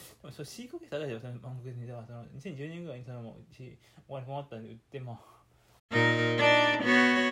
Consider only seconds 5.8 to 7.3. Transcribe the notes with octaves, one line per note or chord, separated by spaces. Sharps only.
A#2 D#4 A#4
D4 D#4 D5
B3 F#4 C#5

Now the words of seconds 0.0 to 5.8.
もそれ C かけたら大丈夫その番組でだからその2010年ぐらいにそのし お金困ったんで売ってまあ